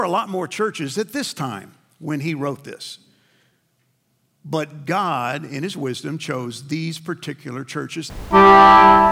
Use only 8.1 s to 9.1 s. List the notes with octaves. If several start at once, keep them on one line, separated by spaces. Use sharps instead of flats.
G3 E4 G4 A5